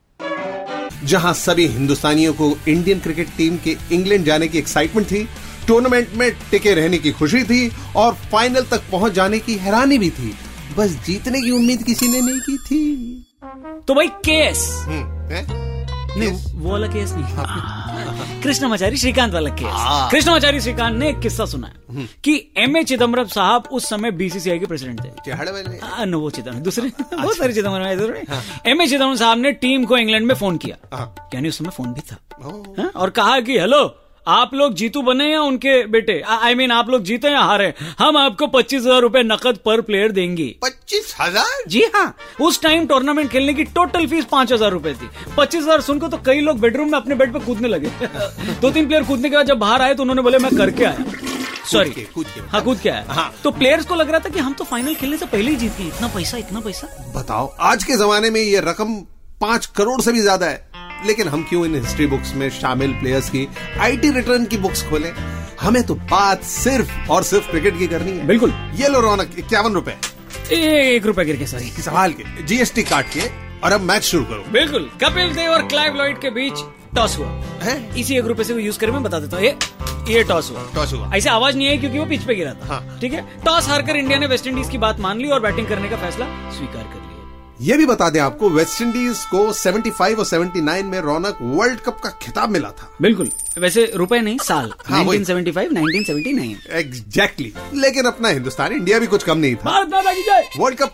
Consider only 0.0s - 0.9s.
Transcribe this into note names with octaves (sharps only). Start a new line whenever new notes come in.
D#4 C5 C#5
A#2 F#3
G3 B3 D4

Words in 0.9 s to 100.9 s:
जहाँ सभी हिंदुस्तानियों को इंडियन क्रिकेट टीम के इंग्लैंड जाने की एक्साइटमेंट थी टूर्नामेंट में टिके रहने की खुशी थी और फाइनल तक पहुँच जाने की हैरानी भी थी। बस जीतने की उम्मीद किसी ने नहीं की थी। तो भाई केस। हम्म, हैं? नहीं वो वाला केस नहीं। कृष्णमाचारी श्रीकांत वाला केस हाँ। कृष्णमाचारी श्रीकांत ने एक किस्सा सुना है कि एम ए चिदम्बरम साहब उस समय बीसीसीआई के प्रेसिडेंट थे। नो वो चिदम्बर दूसरे। बहुत सारे चिदम्बरम है एम ए चिदम्बरम साहब ने टीम को इंग्लैंड में फ़ोन किया। हाँ। यानी उस समय फ़ोन भी था। हाँ? और कहा कि हेलो आप लोग जीतू बने या उनके बेटे? आई मीन आप लोग जीते या हारे? हम आपको पच्चीस हज़ार रूपए नकद पर प्लेयर देंगे। पच्चीस हज़ार? जी हाँ। उस टाइम टूर्नामेंट खेलने की टोटल फ़ीस पाँच हज़ार रूपए थी। पच्चीस हज़ार सुनकर तो कई लोग बेडरूम में अपने बेड पे कूदने लगे। दो तीन प्लेयर कूदने के बाद जब बाहर आए तो उन्होंने बोले मैं करके आया। सॉरी कूद के। हाँ कूद के आया। हाँ। तो प्लेयर्स को लग रहा था कि हम तो फाइनल खेलने से पहले ही जीत गए। इतना पैसा इतना पैसा। बताओ आज के जमाने में ये रकम पाँच करोड़ से भी ज़्यादा है। लेकिन हम क्यों इन हिस्ट्री बुक्स में शामिल प्लेयर्स की आईटी रिटर्न की बुक्स खोलें? हमें तो बात सिर्फ़ और सिर्फ़ क्रिकेट की करनी है। बिल्कुल। ये लो रौनक इक्यावन रुपए। एक रुपए गिर के सही संभाल के जीएसटी काट के और अब मैच शुरू करो। बिल्कुल। कपिल देव और क्लाइव लॉइड के बीच टॉस हुआ। है? इसी एक रुपए से यूज़ कर मैं बता देता हूँ। ये ये टॉस हुआ। टॉस हुआ। ऐसे आवाज़ नहीं आई क्योंकि वो पिच पे गिरा था। हाँ। ठीक है? टॉस हारकर इंडिया ने वेस्ट इंडीज की बात मान ली और बैटिंग करने का फैसला स्वीकार कर ये भी बता दें आपको वेस्ट इंडीज को 75 और 79 में रौनक वर्ल्ड कप का खिताब मिला था। बिल्कुल। वैसे रुपए नहीं साल। हाँ, 1975 1979 एग्जैक्टली exactly. लेकिन अपना हिंदुस्तान इंडिया भी कुछ कम नहीं था। भारत माता की जय। वर्ल्ड कप